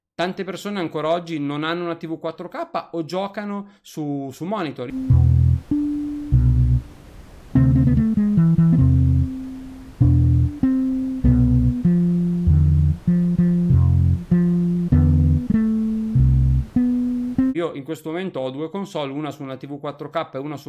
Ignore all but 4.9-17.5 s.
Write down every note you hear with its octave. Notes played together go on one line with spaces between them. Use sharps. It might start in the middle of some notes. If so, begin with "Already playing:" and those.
Already playing: C4
E2 B2
D4
C2 B2
D2 C3 C4
C4
B3
A3
G#3
E3
E3
B3
E2 C3 C4
E2 B2 D4
C4
C2 B2 B3
F3
E2 D3
F3
F3
F2 C3
F3
E2 D3 B3
G#3
A3
C2 C3
B3
C4